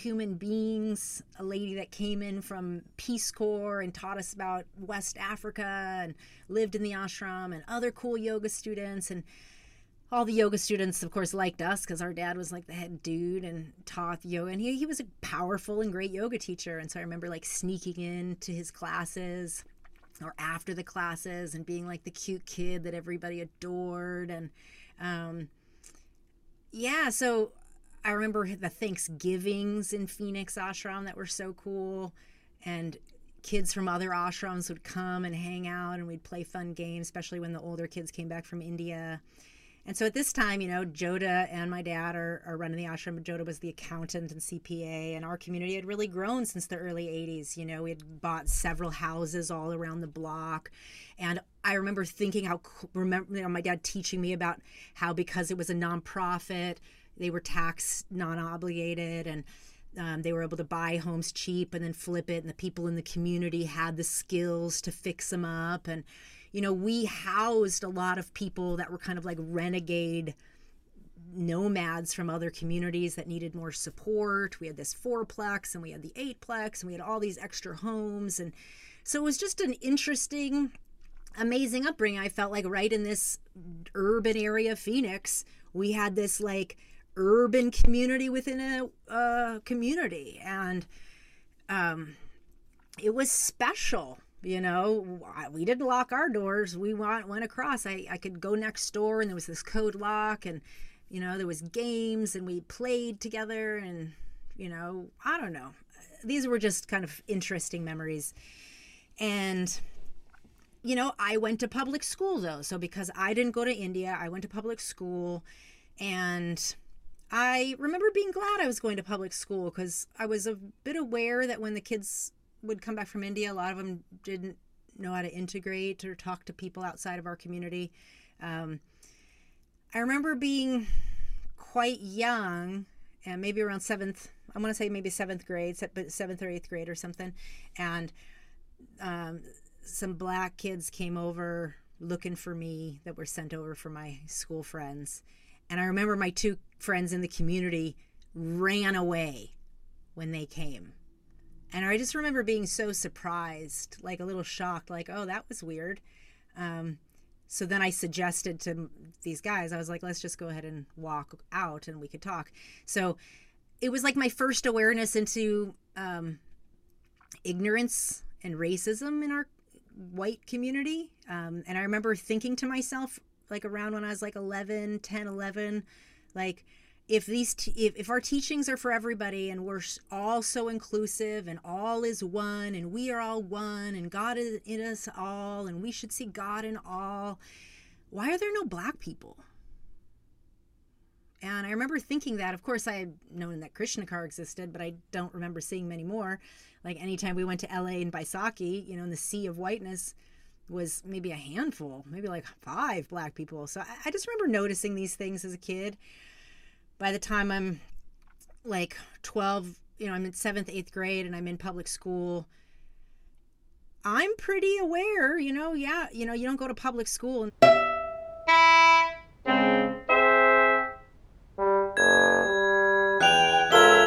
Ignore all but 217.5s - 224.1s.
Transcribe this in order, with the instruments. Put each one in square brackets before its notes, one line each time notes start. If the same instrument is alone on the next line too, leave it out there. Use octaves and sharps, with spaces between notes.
[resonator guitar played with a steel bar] E5
[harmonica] E4
[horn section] C#3 G#3 C4
C4 G#4 C5 E5 G5
[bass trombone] G3
[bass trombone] F#1 [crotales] G#6
[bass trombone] G3
[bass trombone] E2 [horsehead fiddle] G5 [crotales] F#6 F7
[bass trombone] C#2 [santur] F4 A4 A#4 [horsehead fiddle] E5 [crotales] G#6 G7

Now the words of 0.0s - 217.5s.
human beings. A lady that came in from Peace Corps and taught us about West Africa and lived in the ashram, and other cool yoga students. And all the yoga students, of course, liked us because our dad was like the head dude and taught yoga. And he, he was a powerful and great yoga teacher. And so I remember like sneaking in to his classes or after the classes and being like the cute kid that everybody adored. And um, yeah, so I remember the Thanksgivings in Phoenix ashram that were so cool. And kids from other ashrams would come and hang out and we'd play fun games, especially when the older kids came back from India. And so at this time, you know, Joda and my dad are, are running the ashram. Joda was the accountant and CPA, and our community had really grown since the early 80s. You know, we had bought several houses all around the block. And I remember thinking how, remember you know, my dad teaching me about how because it was a nonprofit, they were tax non obligated and um, they were able to buy homes cheap and then flip it, and the people in the community had the skills to fix them up. And, you know, we housed a lot of people that were kind of like renegade nomads from other communities that needed more support. We had this fourplex and we had the eightplex and we had all these extra homes. And so it was just an interesting, amazing upbringing. I felt like right in this urban area of Phoenix, we had this like urban community within a uh, community. And um, it was special you know we didn't lock our doors. We went, went across. I, I could go next door and there was this code lock and you know there was games and we played together and you know i don't know. These were just kind of interesting memories. And you know i went to public school though. So because i didn't go to india i went to public school and i remember being glad i was going to public school because i was a bit aware that when the kids would come back from India, a lot of them didn't know how to integrate or talk to people outside of our community. Um, I remember being quite young, and maybe around seventh, I want to say maybe seventh grade, but seventh or eighth grade or something. And um, some black kids came over looking for me that were sent over for my school friends. And I remember my two friends in the community ran away when they came and I just remember being so surprised, like a little shocked, like, oh, that was weird. Um, so then I suggested to these guys, I was like, let's just go ahead and walk out and we could talk. So it was like my first awareness into um, ignorance and racism in our white community. Um, and I remember thinking to myself, like around when I was like 11, 10, 11, like, if these t- if, if our teachings are for everybody and we're all so inclusive and all is one and we are all one and god is in us all and we should see god in all why are there no black people? And i remember thinking that of course i had known that Krishna Kaur existed but i don't remember seeing many more. Like anytime we went to la and baisakhi you know in the sea of whiteness was maybe a handful maybe like five black people. So I, I just remember noticing these things as a kid by the time I'm like 12, you know, I'm in seventh, eighth grade and I'm in public school, I'm pretty aware, you know, yeah, you know, you don't go to public school and